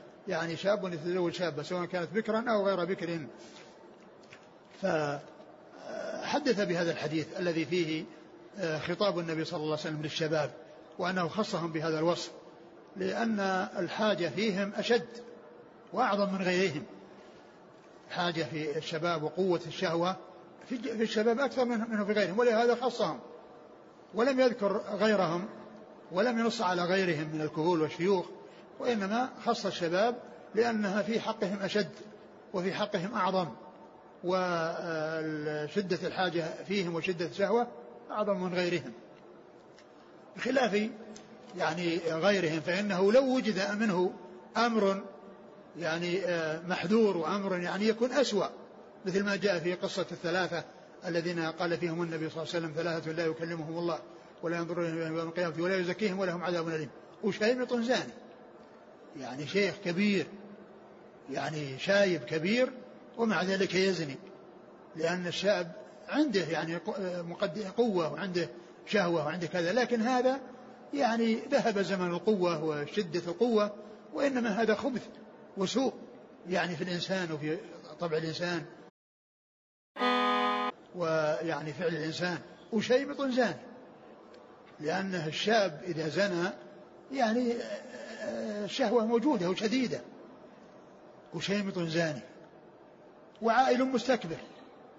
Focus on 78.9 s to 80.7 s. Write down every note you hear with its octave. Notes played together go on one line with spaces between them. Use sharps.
G#3 B3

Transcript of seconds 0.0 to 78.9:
يعني شاب يتزوج شابة سواء كانت بكرا أو غير بكر. فحدث بهذا الحديث الذي فيه آه، خطاب النبي صلى الله عليه وسلم للشباب وأنه خصهم بهذا الوصف لأن الحاجة فيهم أشد وأعظم من غيرهم. حاجة في الشباب وقوة الشهوة في الشباب أكثر منه في غيرهم ولهذا خصهم ولم يذكر غيرهم. ولم ينص على غيرهم من الكهول والشيوخ وإنما خص الشباب لأنها في حقهم أشد وفي حقهم أعظم وشدة الحاجة فيهم وشدة الشهوة أعظم من غيرهم. بخلاف يعني غيرهم فإنه لو وجد منه أمر يعني آه، محذور وأمر يعني يكون أسوأ مثل ما جاء في قصة الثلاثة الذين قال فيهم النبي صلى الله عليه وسلم ثلاثة لا يكلمهم الله. ولا ينظر إليهم يوم القيامة ولا يزكيهم ولهم عذاب أليم. وشيمط زاني يعني شيخ كبير يعني شايب كبير ومع ذلك يزني لأن الشاب عنده يعني قوة وعنده شهوة وعنده كذا لكن هذا يعني ذهب زمن القوة وشدة القوة وإنما هذا خبث وسوء يعني في الإنسان وفي طبع الإنسان